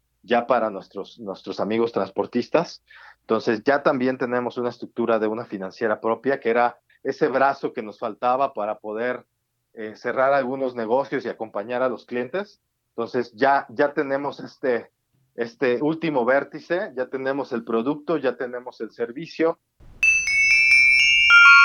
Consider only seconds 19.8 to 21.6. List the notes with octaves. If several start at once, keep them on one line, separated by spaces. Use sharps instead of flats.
E7
C#7
D7
D7
F7
F6
C#6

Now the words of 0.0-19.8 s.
ya para nuestros, nuestros amigos transportistas. Entonces ya también tenemos una estructura de una financiera propia, que era ese brazo que nos faltaba para poder eh, cerrar algunos negocios y acompañar a los clientes. Entonces ya, ya tenemos este, este último vértice, ya tenemos el producto, ya tenemos el servicio,